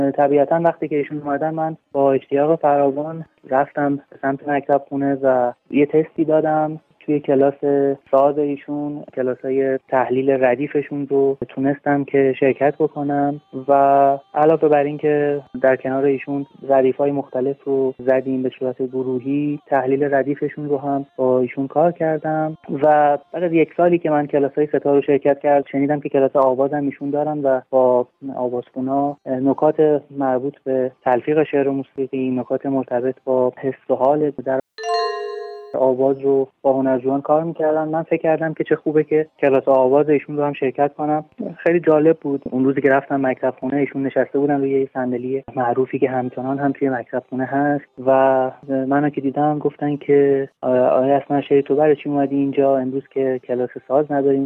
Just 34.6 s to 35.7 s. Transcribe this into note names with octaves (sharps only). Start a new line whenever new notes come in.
A4
F5
C6
A#4
G#4